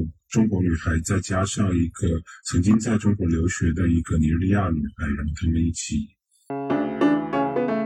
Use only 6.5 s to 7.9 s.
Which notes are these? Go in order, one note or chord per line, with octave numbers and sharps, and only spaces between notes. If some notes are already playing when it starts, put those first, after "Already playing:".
Already playing: C#3
D2 D4
E3 D4
C#3 C#4
B3
A3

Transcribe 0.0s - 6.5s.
中国女孩，再加上一个曾经在中国留学的一个尼日利亚女孩，然后他们一起